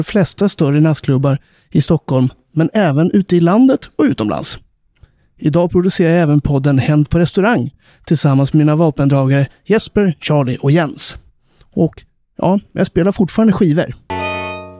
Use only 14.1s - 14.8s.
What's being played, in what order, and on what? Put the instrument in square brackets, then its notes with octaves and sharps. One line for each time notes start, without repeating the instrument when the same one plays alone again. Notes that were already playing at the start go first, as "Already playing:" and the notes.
Already playing: [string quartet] F#2 F#3 A3
D#5